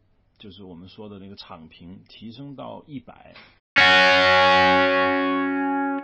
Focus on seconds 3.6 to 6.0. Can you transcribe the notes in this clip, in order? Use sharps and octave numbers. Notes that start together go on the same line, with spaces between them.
C#4 F#4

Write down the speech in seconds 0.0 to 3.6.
就是我们说的那个场频提升到一百。